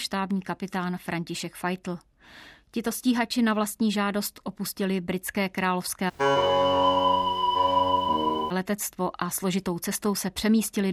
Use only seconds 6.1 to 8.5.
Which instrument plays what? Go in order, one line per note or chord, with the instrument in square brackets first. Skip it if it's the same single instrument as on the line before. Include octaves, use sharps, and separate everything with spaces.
[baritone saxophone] C#3 [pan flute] B5
[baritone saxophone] F#2
F#2
D#2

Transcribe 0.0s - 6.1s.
štábní kapitán František Feitl. Tito stíhači na vlastní žádost opustili britské královské